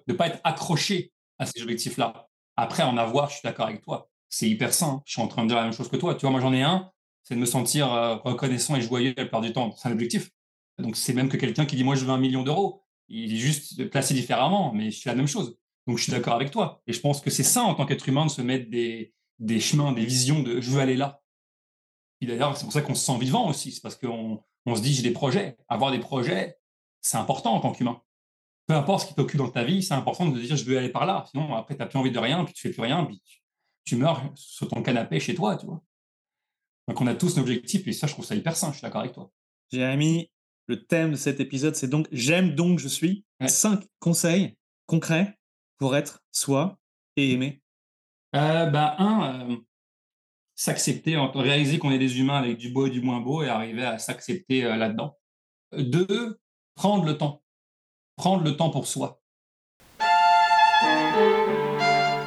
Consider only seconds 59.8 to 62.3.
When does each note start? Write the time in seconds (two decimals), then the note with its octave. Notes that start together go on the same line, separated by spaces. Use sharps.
60.01 F5 A5
60.82 D#3 B3
61.13 G#3 G4 A4
61.47 D3 G3 A3
61.80 F5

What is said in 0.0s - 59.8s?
De ne pas être accroché à ces objectifs-là. Après, en avoir, je suis d'accord avec toi. C'est hyper sain. Je suis en train de dire la même chose que toi. Tu vois, moi, j'en ai un, c'est de me sentir euh, reconnaissant et joyeux la plupart du temps. C'est un objectif. Donc, c'est même que quelqu'un qui dit, moi, je veux un million d'euros. Il est juste placé différemment, mais je suis la même chose. Donc, je suis d'accord avec toi. Et je pense que c'est ça, en tant qu'être humain, de se mettre des, des chemins, des visions de je veux aller là. D'ailleurs, c'est pour ça qu'on se sent vivant aussi. C'est parce qu'on on se dit, j'ai des projets. Avoir des projets, c'est important en tant qu'humain. Peu importe ce qui t'occupe dans ta vie, c'est important de dire, je veux aller par là. Sinon, après, tu n'as plus envie de rien, puis tu fais plus rien, puis tu, meurs sur ton canapé chez toi, tu vois. Donc, on a tous un objectif, et ça, je trouve ça hyper sain. Je suis d'accord avec toi. Jérémy, le thème de cet épisode, c'est donc J'aime donc je suis. Cinq conseils concrets pour être soi et aimer. Euh, bah, un, euh, s'accepter, réaliser qu'on est des humains avec du beau et du moins beau et arriver à s'accepter euh, là-dedans. Deux, prendre le temps. Prendre le temps pour soi.